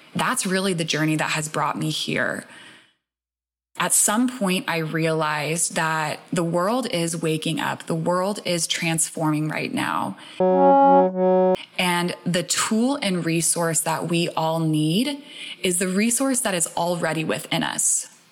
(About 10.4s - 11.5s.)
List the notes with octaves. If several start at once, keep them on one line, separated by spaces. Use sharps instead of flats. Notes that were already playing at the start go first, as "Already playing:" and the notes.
Already playing: F#3
C#4
F#3
F#3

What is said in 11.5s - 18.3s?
And the tool and resource that we all need is the resource that is already within us.